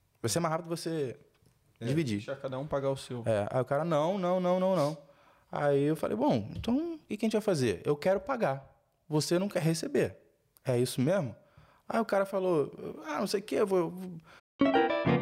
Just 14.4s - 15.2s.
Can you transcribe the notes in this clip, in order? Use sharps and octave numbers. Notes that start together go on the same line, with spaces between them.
C#4 E5
B3 E4 A#4 G5
E4 D5
F2 C#3 F3 G3 A#3 B3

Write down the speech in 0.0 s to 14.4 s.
Vai ser mais rápido você dividir. Deixa cada um pagar o seu. É, aí o cara, não, não, não, não, não. Aí eu falei, bom, então o que a gente vai fazer? Eu quero pagar. Você não quer receber. É isso mesmo? Aí o cara falou, ah, não sei o quê, eu vou, vou